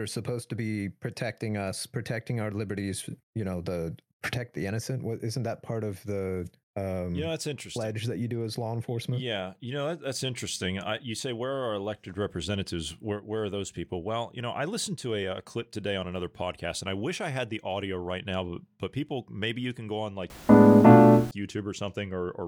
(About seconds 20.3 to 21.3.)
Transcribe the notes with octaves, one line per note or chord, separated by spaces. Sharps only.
A2 G#3 B3 D4
B2 A3 D4 F4